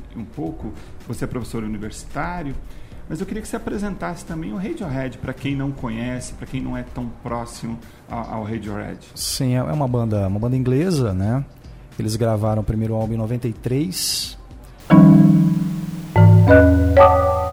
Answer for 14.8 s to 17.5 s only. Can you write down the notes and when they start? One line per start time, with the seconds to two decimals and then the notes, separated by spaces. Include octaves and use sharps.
14.90 D#3 F3 G3 C#4 D#4
16.16 G#2 E3
16.47 E2 C#4 B4 D#5 F#6
16.97 C#5 F#5 G5 A5 D6 D#6